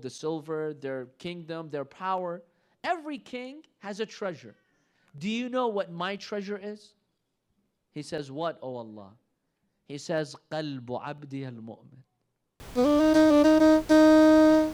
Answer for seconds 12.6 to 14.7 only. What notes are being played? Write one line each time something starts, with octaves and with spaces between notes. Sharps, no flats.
B3
D4
D#4
D#4
D4
D#4
D#4
D#4